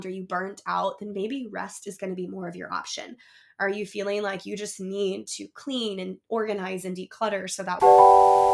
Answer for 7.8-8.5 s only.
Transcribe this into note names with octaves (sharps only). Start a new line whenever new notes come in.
G4 B4 D5 F#5 A5
G5 B5